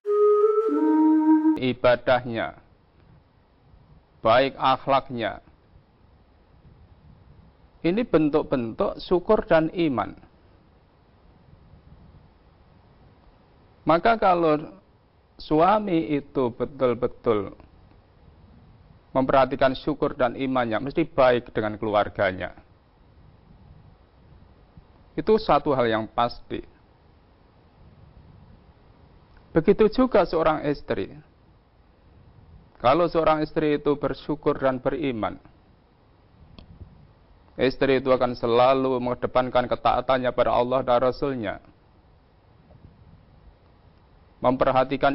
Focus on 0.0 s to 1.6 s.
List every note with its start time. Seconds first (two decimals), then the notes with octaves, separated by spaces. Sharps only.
0.05 G#4
0.41 A4
0.60 A4
0.69 D4
0.77 D#4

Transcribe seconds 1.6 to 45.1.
ibadahnya, baik akhlaknya. Ini bentuk-bentuk syukur dan iman. Maka kalau suami itu betul-betul memperhatikan syukur dan imannya, mesti baik dengan keluarganya. Itu satu hal yang pasti. Begitu juga seorang istri. Kalau seorang istri itu bersyukur dan beriman, istri itu akan selalu mengedepankan ketaatannya pada Allah dan Rasulnya. Memperhatikan